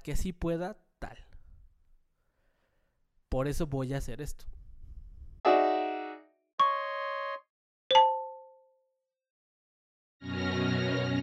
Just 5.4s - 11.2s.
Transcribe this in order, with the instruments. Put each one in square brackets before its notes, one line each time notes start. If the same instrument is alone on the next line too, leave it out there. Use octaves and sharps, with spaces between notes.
[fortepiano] D#4 F#4 G#4 D5 E5
[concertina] C#5 D#5 C6 [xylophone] C#6
[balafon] C5 A5
[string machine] F#2 B2 C#4 F6 A#6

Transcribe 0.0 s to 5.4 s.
que así pueda tal. Por eso voy a hacer esto.